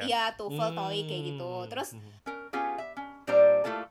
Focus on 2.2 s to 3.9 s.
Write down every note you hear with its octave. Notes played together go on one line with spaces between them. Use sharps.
C#4 A#4
B3 C#4 F4 G4 G#4
E5
C#4
A#2 G3 D4 C5 D5 A#5
A3 A#3 E4 F4 A4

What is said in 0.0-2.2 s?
ya, TOEFL, Hmm. TOEIC kayak gitu. Terus Hmm.